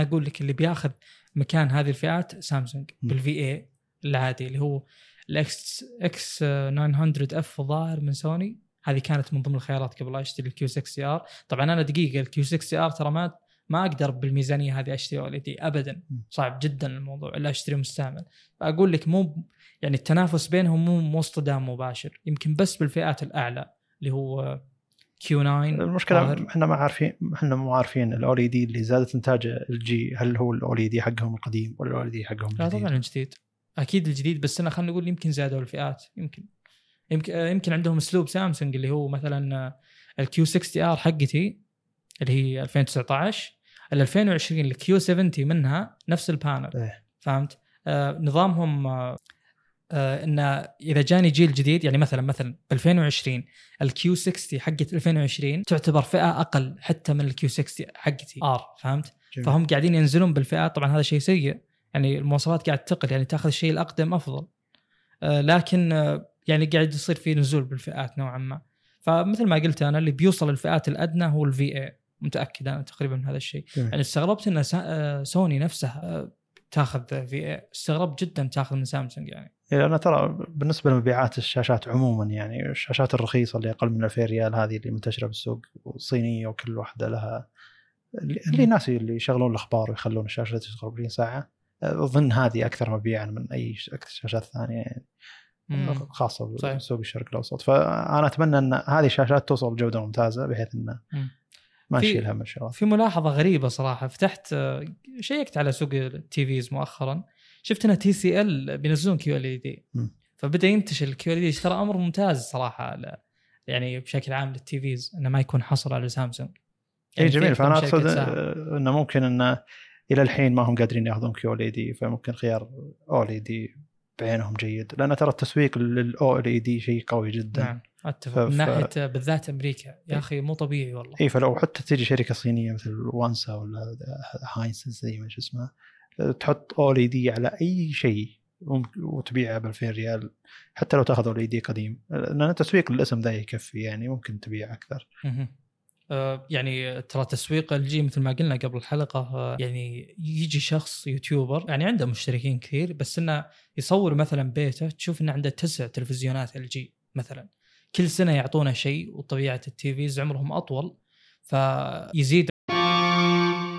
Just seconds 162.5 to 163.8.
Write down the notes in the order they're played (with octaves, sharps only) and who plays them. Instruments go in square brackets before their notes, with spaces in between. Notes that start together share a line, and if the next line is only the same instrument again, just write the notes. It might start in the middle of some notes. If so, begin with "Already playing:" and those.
[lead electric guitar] F3 F4 [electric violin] C#6 D6